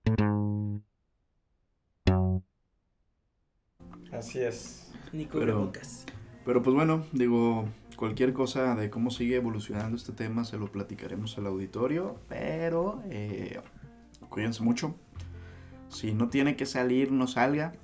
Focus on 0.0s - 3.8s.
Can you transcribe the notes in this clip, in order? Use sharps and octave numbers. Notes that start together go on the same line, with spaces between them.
A2
G#2
F#2